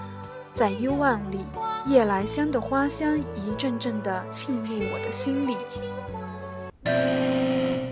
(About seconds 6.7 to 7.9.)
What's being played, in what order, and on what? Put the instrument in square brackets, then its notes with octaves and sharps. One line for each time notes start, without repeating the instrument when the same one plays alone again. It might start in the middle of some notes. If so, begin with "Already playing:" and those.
[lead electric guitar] B2 F3 [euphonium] C4 [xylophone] D5 E5 G6